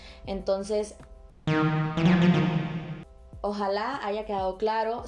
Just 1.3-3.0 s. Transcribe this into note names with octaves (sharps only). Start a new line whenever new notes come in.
D#3
E3
F#3
F3
F3
D#3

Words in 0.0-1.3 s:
Entonces,